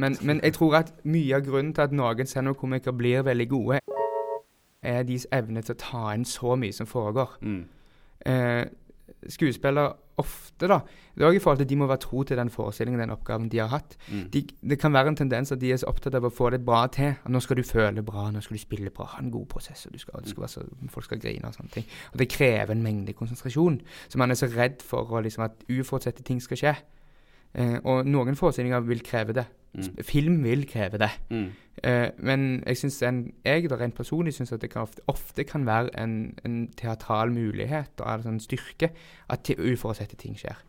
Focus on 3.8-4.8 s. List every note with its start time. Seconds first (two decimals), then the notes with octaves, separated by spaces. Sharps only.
3.88 G#4
3.91 C#5
3.94 E5
3.96 A#5
3.99 A4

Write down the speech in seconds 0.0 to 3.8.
Men, men jeg tror at mye av grunnen til at noen standup-komikere blir veldig gode,